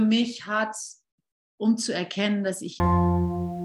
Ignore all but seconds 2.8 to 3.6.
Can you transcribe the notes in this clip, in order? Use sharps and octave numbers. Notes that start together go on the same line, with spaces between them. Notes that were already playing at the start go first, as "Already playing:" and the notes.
Already playing: F2 F3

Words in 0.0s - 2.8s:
mich hat, um zu erkennen, dass ich